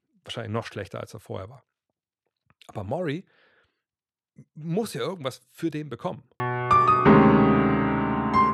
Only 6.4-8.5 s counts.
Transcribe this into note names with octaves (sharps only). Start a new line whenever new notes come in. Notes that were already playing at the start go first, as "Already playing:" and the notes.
Already playing: B2
D6
D#6
D2 C3 D#3 G#3 C#4
C6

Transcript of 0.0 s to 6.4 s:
Wahrscheinlich noch schlechter, als er vorher war. Aber Maury muss ja irgendwas für den bekommen.